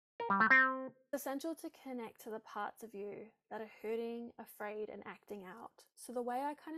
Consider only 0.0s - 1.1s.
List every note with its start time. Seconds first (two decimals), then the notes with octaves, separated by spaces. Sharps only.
0.20 A#4
0.30 G3
0.40 A3
0.50 C4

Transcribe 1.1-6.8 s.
essential to connect to the parts of you that are hurting, afraid, and acting out. So the way I kind